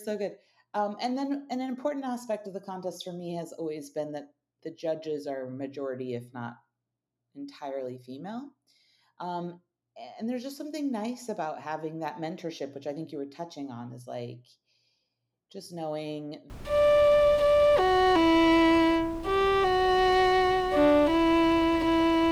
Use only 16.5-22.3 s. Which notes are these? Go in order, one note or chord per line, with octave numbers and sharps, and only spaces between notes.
D5
D5
F#4
E4
G4
F#4
D4
E4
E4